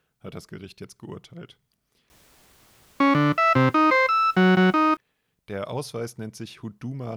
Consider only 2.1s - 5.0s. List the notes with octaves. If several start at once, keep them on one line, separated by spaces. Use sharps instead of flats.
C#4
D3
E5
C3
D#4
C5
E6
F#3
F#3
D#4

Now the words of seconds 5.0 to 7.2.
Der Ausweis nennt sich Huduma